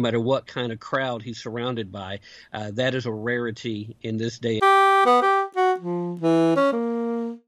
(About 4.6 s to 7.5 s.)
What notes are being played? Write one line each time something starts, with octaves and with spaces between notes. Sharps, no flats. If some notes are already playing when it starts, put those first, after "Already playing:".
G4
B3
G4
F#4
F3
E3
C#4
A#3